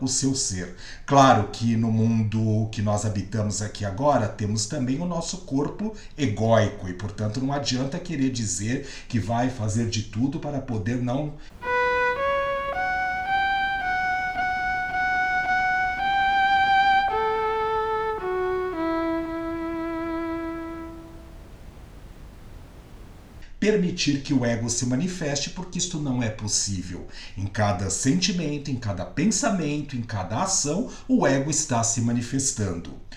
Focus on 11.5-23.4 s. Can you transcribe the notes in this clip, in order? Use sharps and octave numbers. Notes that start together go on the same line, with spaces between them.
B4
C#5
F#5
G5
F#5
F#5
F#5
F#5
G5
A4
F#4
E4
E4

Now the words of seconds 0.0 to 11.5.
o seu ser. Claro que no mundo que nós habitamos aqui agora, temos também o nosso corpo egóico, e portanto não adianta querer dizer que vai fazer de tudo para poder não